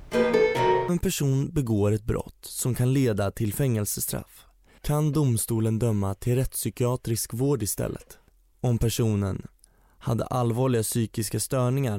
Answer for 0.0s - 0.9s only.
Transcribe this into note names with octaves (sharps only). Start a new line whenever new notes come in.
F3 A#3 D#4 G4 B4
A4
C3 D#3 F#3 A#4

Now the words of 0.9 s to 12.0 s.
en person begår ett brott som kan leda till fängelsestraff kan domstolen döma till rättspsykiatrisk vård istället. Om personen hade allvarliga psykiska störningar